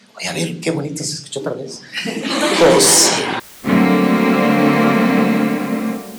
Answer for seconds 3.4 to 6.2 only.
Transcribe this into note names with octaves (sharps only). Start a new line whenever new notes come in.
D3 F#3 G3 A3 A#3 C4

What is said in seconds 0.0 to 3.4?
a ver, qué bonito se escuchó otra vez. José